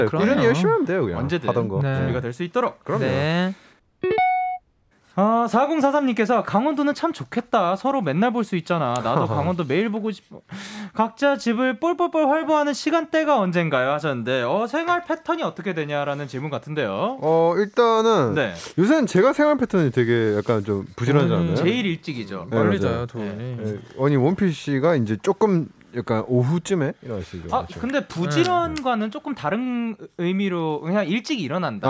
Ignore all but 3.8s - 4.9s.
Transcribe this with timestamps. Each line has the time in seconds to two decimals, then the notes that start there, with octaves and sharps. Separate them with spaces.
4.04 F#4
4.11 A4
4.18 F#5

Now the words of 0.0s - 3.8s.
그럼 열심히 하면 돼요. 그냥 언제든 하던 거. 네. 준비가 될 수 있도록. 그럼요. 네.